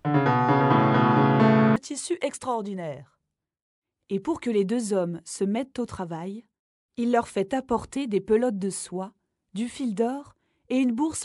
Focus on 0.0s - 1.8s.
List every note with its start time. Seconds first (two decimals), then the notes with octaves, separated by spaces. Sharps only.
0.05 D3
0.14 C#3
0.26 B2
0.48 C#3
0.61 B2
0.71 A2
0.94 B2
1.16 C#3
1.40 A3